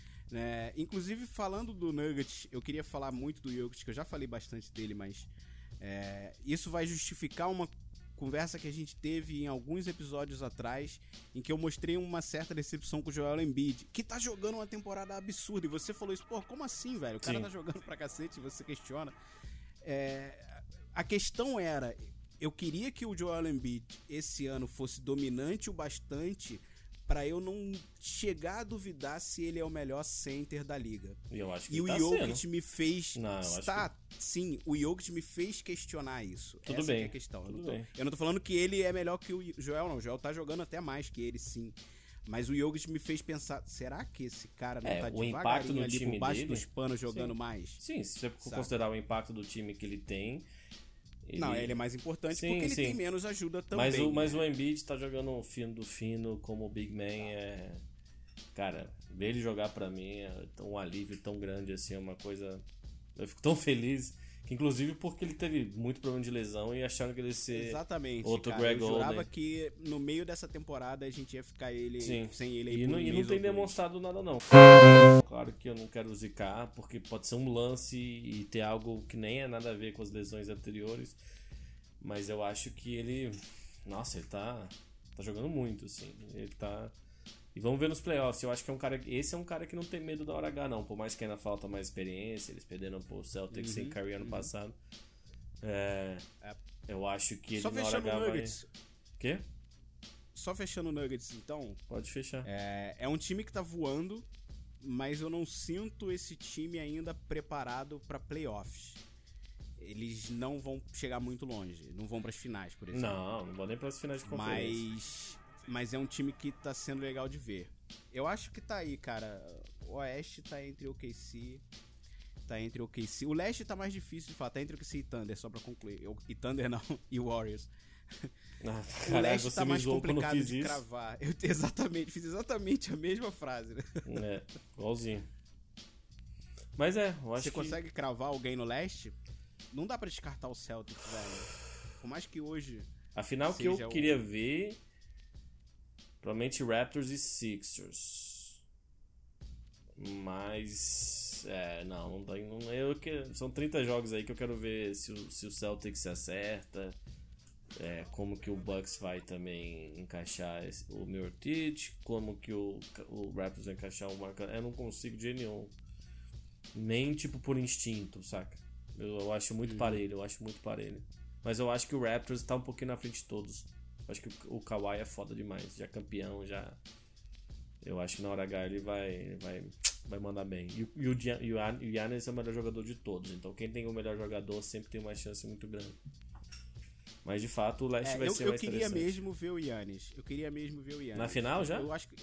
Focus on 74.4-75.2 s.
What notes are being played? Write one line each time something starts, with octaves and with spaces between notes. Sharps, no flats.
C#3 C5
C3